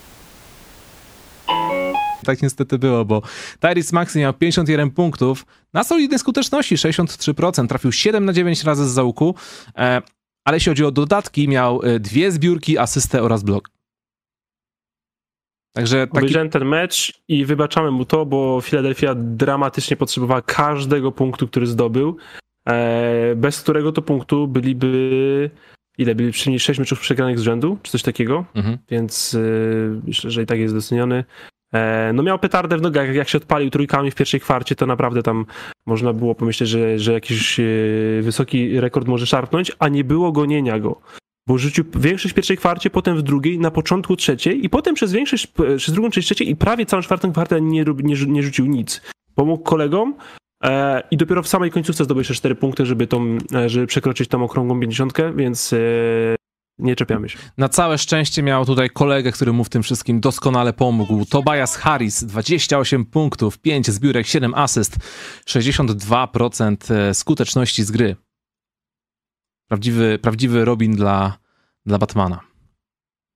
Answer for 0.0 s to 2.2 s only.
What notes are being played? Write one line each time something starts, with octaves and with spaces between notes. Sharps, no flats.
E3 C5 A5 B5
F#2 C#5
G#5